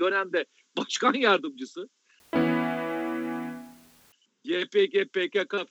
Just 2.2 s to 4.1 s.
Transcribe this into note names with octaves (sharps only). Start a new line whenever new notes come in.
E3 B3 C#4 E4